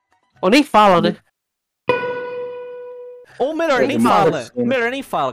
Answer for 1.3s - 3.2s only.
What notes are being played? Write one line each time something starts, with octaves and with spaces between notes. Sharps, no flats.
B4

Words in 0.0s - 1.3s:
Ou nem fala, né?